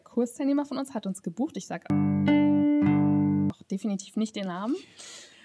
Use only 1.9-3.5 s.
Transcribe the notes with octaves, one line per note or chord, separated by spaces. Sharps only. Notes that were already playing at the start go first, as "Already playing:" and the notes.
Already playing: G2 D3
D4
G2 D3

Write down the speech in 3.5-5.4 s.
auch definitiv nicht den Namen.